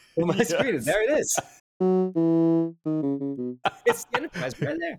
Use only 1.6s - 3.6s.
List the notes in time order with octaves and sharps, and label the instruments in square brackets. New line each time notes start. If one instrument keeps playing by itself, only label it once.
[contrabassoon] F#3
E3
D#3
C#3
C#3
B2